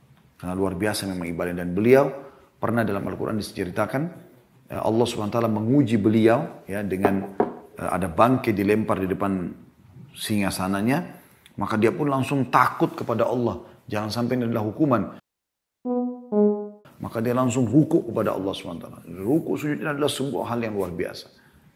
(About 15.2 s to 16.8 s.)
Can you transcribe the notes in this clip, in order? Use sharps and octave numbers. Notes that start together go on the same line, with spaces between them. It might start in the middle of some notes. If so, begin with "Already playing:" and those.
B3
G#3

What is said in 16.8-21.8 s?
Maka dia langsung ruku kepada Allah SWT. Ruku sujud ini adalah sebuah hal yang luar biasa.